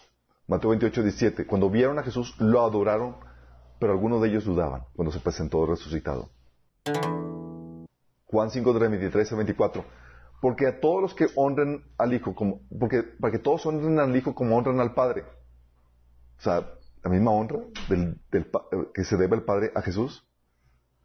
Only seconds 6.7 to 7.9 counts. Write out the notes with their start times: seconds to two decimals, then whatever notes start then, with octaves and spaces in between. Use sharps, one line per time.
6.86 D3
6.94 E3
7.03 E2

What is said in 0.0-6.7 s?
Mateo 28, 17. Cuando vieron a Jesús, lo adoraron, pero algunos de ellos dudaban cuando se presentó resucitado.